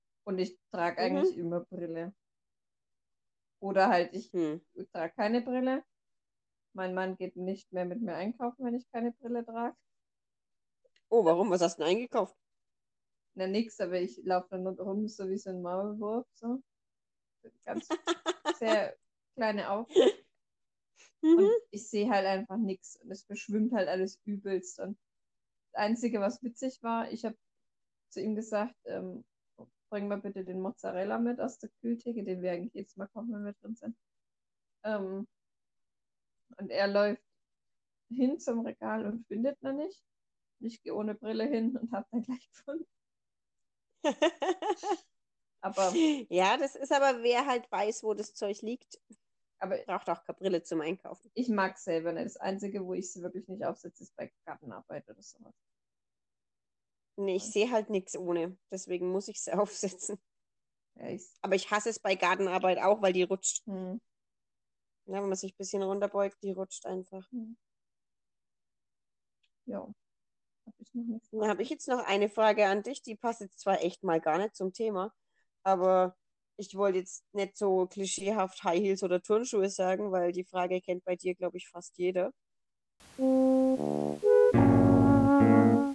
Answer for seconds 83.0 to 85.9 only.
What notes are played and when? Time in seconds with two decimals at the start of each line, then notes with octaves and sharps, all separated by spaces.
83.21 C4
83.78 D2
84.24 G#4 B4
84.54 G#1 F#2 A#2 C#4
85.40 A2 A#3